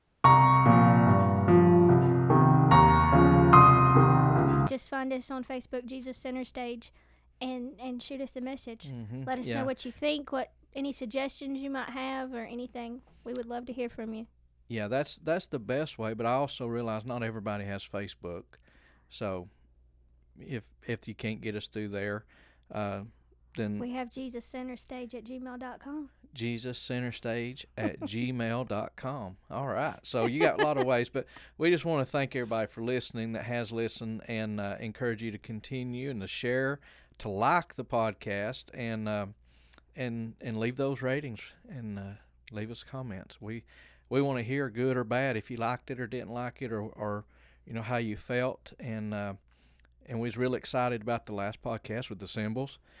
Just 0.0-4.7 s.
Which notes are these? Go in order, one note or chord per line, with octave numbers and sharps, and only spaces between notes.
C2 A#5 C#6
A#2 F3
G2
F3
C2
C3 D#3
D#2 A#5 C#6
C#3 F3
C2 C6 D#6
C3 D#3
C#2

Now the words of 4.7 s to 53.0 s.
Just find us on Facebook, Jesus Center Stage, and and shoot us a message. Mhm. Let us yeah. know what you think, what any suggestions you might have, or anything. We would love to hear from you. Yeah, that's that's the best way. But I also realize not everybody has Facebook, so if if you can't get us through there, uh, then We have Jesus Center Stage at gmail.com. Jesus Center Stage at gmail.com. All right. So you got a lot of ways, but we just want to thank everybody for listening that has listened and uh, encourage you to continue and to share, to like the podcast, and uh, and and leave those ratings and uh, leave us comments. We we want to hear good or bad if you liked it or didn't like it or, or you know how you felt and uh, and we was really excited about the last podcast with the symbols.